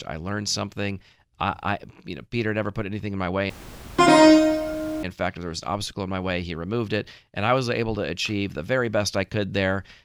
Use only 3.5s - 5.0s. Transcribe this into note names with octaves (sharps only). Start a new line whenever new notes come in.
F4
D#4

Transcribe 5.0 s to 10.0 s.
In fact, if there was an obstacle in my way, he removed it, and I was able to achieve the very best I could there.